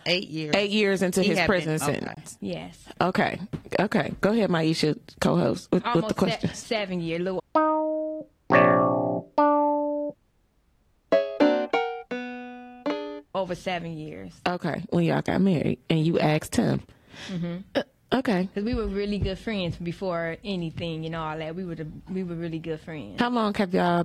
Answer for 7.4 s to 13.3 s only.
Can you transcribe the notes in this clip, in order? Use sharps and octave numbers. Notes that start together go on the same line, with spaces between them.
D#4
A#1 C3 C#5 D5
D4
G#4 C#5 E5
A#3 C4 D4 F#4 C5
A#4 F#5 G5
B3
D4 G#4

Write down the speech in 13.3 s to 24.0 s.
over seven years. Okay. When y'all got married and you asked him. Mm-hmm. Uh, okay. Because we were really good friends before anything and all that. We were the, we were really good friends. How long have y'all